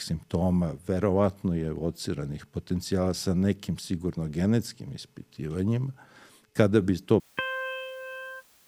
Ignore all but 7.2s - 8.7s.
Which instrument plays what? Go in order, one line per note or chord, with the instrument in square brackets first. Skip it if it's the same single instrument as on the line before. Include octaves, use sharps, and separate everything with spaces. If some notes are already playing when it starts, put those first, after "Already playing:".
[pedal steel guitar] C5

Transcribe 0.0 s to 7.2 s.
simptoma, verovatno je ociranih potencijala sa nekim sigurno genetskim ispitivanjima, kada bi to